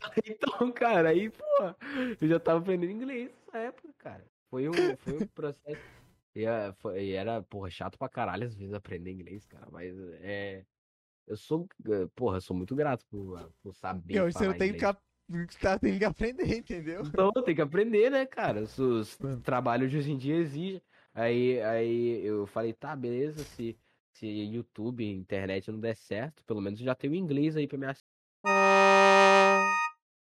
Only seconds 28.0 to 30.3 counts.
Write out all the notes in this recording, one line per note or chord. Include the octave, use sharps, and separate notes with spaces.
G3 A#5 D#6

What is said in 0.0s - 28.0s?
Então, cara, aí, porra, eu já tava aprendendo inglês nessa época, cara. Foi um, foi um processo. E, é, foi- era, porra, chato pra caralho às vezes aprender inglês, cara. Mas é. Eu sou, eh, porra, eu sou muito grato por, por saber. E hoje você não tem cap- tá, tem que aprender, entendeu? Então, tem que aprender, né, cara? Os, os Mano. trabalhos de hoje em dia exigem. Aí, aí eu falei, tá, beleza, se, se YouTube, internet não der certo, pelo menos eu já tenho inglês aí pra me,